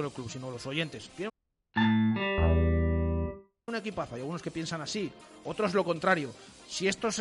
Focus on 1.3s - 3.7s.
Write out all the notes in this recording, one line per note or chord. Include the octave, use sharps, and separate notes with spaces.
A2 A5
G3
E2